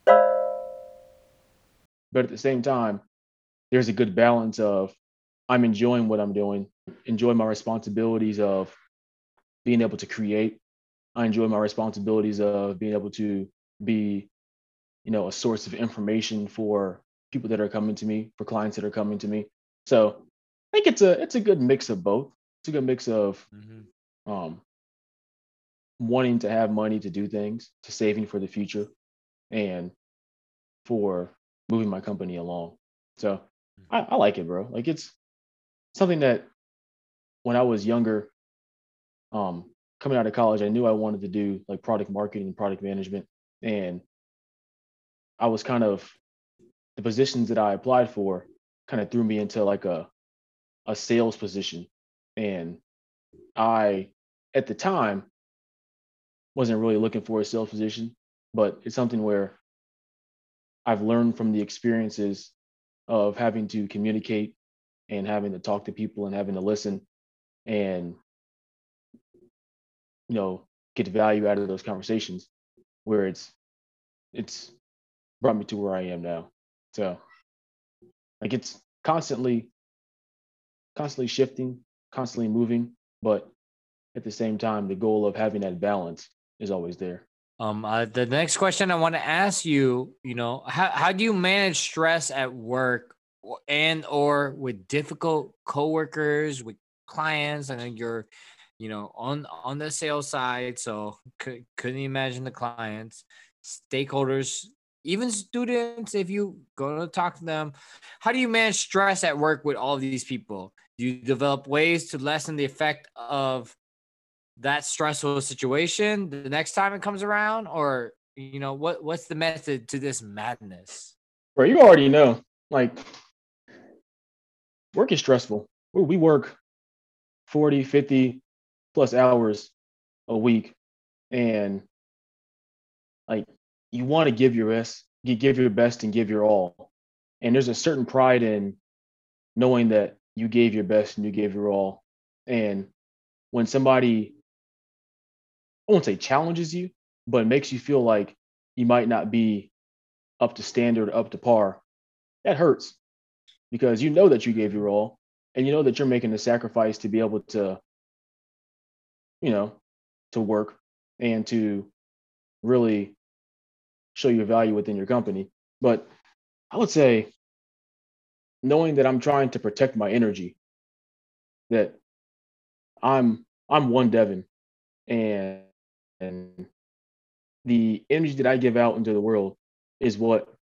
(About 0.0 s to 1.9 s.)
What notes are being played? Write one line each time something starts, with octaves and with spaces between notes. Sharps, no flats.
C5 D5 D#5 F5 B5 E6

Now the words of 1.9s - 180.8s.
But at the same time, there's a good balance of I'm enjoying what I'm doing, enjoy my responsibilities of being able to create. I enjoy my responsibilities of being able to be, you know, a source of information for people that are coming to me, for clients that are coming to me. So I think it's a it's a good mix of both. It's a good mix of mm-hmm. um, wanting to have money to do things, to saving for the future, and for moving my company along. So mm-hmm. I, I like it, bro. Like it's something that when I was younger, um, coming out of college, I knew I wanted to do like product marketing and product management. And I was kind of the positions that I applied for kind of threw me into like a a sales position. And I at the time wasn't really looking for a sales position, but it's something where I've learned from the experiences of having to communicate and having to talk to people and having to listen and you know get value out of those conversations where it's it's brought me to where I am now. So like it's constantly constantly shifting, constantly moving, but at the same time the goal of having that balance is always there. Um, uh, the next question I want to ask you, you know, how, how do you manage stress at work and or with difficult coworkers, with clients, and you're, you know, on on the sales side, so could, couldn't imagine the clients, stakeholders, even students. If you go to talk to them, how do you manage stress at work with all these people? Do you develop ways to lessen the effect of that stressful situation the next time it comes around? Or you know what what's the method to this madness? Bro you already know like work is stressful. We work 40 50 plus hours a week and like you want to give your best you give your best and give your all. And there's a certain pride in knowing that you gave your best and you gave your all. And when somebody I won't say challenges you, but it makes you feel like you might not be up to standard, up to par, that hurts because you know that you gave your all and you know that you're making a sacrifice to be able to, you know, to work and to really show your value within your company. But I would say, knowing that I'm trying to protect my energy, that I'm I'm one Devin, and and the energy that I give out into the world is what